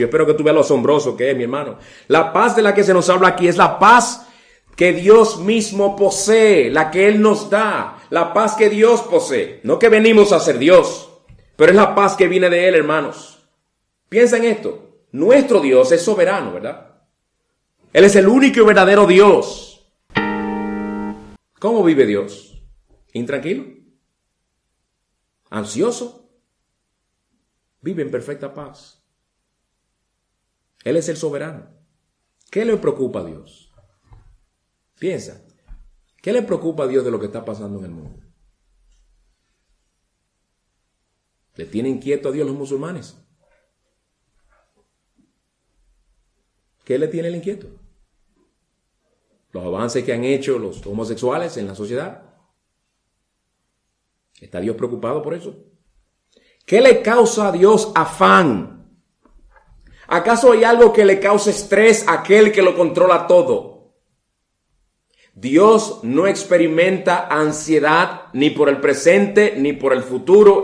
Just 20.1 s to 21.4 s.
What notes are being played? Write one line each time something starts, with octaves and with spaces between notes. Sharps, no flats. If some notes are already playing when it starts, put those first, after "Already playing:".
G#3 D#4 G4 A4 A#4